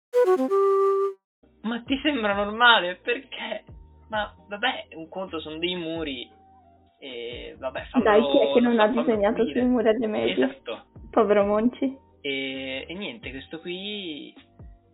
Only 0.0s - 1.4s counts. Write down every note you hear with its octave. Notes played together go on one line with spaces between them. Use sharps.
B4
F#4
C4
G4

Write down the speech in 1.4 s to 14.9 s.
Ma ti sembra normale? Perché? Ma vabbè, un conto sono dei muri. E vabbè, fallo, Dai, chi è che non ha disegnato sui muri alle medie? Esatto. Povero Monci. E, e niente, questo qui,